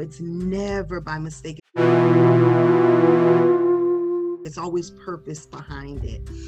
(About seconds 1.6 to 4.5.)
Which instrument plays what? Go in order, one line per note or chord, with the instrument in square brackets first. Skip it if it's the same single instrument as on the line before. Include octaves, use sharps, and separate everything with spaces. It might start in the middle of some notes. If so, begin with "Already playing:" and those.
[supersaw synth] B2 E3 [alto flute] F4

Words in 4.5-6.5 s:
It's always purpose behind it.